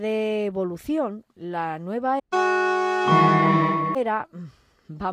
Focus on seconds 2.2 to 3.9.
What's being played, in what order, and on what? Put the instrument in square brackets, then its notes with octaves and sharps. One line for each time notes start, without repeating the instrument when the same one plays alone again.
[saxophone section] G#3 F#4
[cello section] D#3 E3 G3 [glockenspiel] C#6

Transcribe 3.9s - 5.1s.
era va